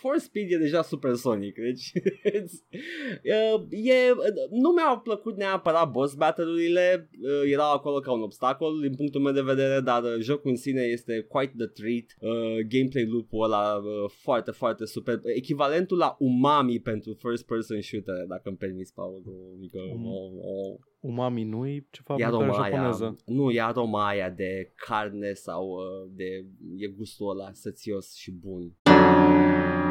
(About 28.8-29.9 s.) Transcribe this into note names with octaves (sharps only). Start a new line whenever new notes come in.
F2 D3 F#3 C#4 D4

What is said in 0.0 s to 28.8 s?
Force speed e deja supersonic, deci it's- uh, e, nu mi-au plăcut neapărat boss battle-urile, uh, erau acolo ca un obstacol din punctul meu de vedere, dar uh, jocul în sine este quite the treat. Uh, gameplay loop-ul ăla uh, foarte, foarte super. Echivalentul la umami pentru first person shooter, dacă îmi permiți, Paul, o mică... Um, o, o, Umami nu-i ceva E mâncare aroma aia, japoneză. nu, e aroma aia de carne sau uh, de, e gustul ăla sățios și bun.